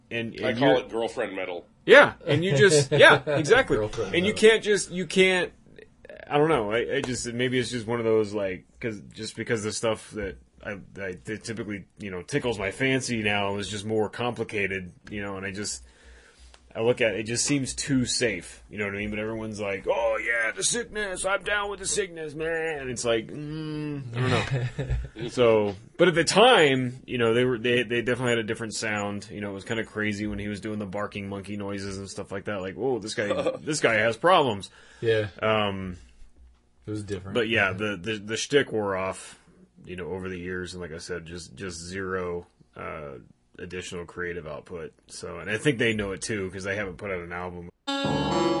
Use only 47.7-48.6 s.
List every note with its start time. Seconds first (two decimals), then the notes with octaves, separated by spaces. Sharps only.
47.88 C#4
48.04 D#1 D2
48.31 E3 F4 C#5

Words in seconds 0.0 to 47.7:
And, and I call you're- it girlfriend metal. yeah, and you just yeah, exactly. Girlfriend and you metal. can't just you can't. I don't know. I, I just maybe it's just one of those like because just because the stuff that I, I that typically you know tickles my fancy now is just more complicated. You know, and I just I look at it, it just seems too safe. You know what I mean? But everyone's like, "Oh yeah, the sickness. I'm down with the sickness, man." And it's like, mm, I don't know. so, but at the time, you know, they were they they definitely had a different sound. You know, it was kind of crazy when he was doing the barking monkey noises and stuff like that. Like, whoa, this guy this guy has problems. Yeah. Um, It was different. but yeah, the the the shtick wore off, you know, over the years, and like I said, just just zero uh, additional creative output. So, and I think they know it too because they haven't put out an album.